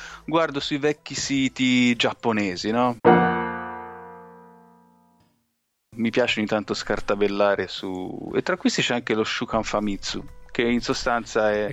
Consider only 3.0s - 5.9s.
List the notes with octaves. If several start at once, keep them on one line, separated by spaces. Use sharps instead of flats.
F2 A#3 F#5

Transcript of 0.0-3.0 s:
guardo sui vecchi siti giapponesi, no?